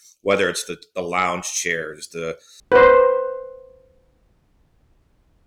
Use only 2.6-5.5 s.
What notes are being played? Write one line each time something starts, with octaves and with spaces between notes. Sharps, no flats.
B4 C5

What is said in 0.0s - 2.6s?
whether it's the, the lounge chairs the